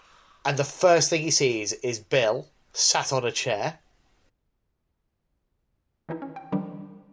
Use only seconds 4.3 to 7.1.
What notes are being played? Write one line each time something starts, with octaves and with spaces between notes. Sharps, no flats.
D#3 E3 D#4 E4
C#4
G5
D#3 F3 G3 D4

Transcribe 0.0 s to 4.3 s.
and the first thing he sees is Bill sat on a chair,